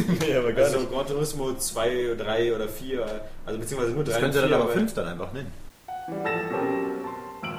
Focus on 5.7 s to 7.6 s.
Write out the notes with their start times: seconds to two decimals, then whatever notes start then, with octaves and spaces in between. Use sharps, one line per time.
5.88 F#5
6.08 E3 G3
6.24 A#1 A4 E6 A6 A#6 E7
6.50 B2 F#3 C4 C#4 G4 A#4
7.04 A5 C6
7.43 G#1 E6 D7 F#7